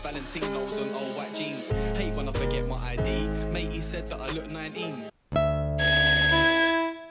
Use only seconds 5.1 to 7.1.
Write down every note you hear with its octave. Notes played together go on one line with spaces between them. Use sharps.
D2 E5
G#6
E4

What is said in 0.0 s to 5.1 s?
Valentinos and old white jeans. Hate when I forget my ID. Matey said that I look 19.